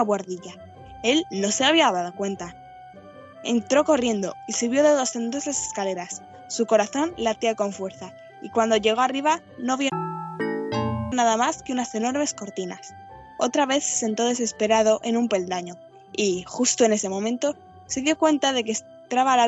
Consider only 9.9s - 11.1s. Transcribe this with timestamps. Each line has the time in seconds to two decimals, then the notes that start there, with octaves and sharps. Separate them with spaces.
9.92 E3 F#4 G#5 A5 E6
10.40 A3 C#4 E4 A4 A#6
10.72 F2 A#2 A3 D5 G#5 C6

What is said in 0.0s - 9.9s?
guardilla. Él no se había dado cuenta. Entró corriendo y subió de dos en dos las escaleras. Su corazón latía con fuerza y cuando llegó arriba no vio